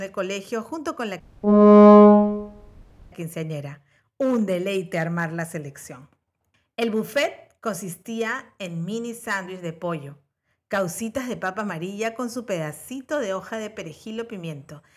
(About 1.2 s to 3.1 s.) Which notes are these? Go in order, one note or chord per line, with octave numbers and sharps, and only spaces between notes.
G#3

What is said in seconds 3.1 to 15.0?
quinceañera. Un deleite armar la selección. El buffet consistía en mini sándwich de pollo, causitas de papa amarilla con su pedacito de hoja de perejil o pimiento,